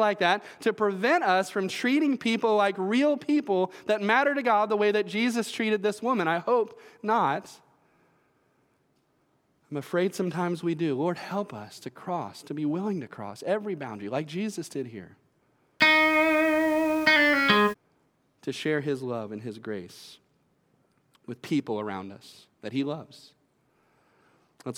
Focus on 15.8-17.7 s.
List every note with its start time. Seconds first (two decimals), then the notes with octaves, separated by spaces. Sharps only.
15.82 D#4
17.07 D#4
17.16 D4
17.33 C#4
17.49 G#3